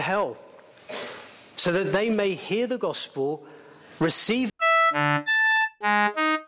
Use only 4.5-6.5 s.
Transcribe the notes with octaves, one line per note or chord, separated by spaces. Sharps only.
E5
D3
A5
G#3
D#4